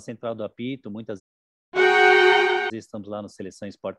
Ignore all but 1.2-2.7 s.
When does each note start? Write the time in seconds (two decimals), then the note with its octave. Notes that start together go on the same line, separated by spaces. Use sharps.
1.76 F#4 G#4 F#5 G5 A#5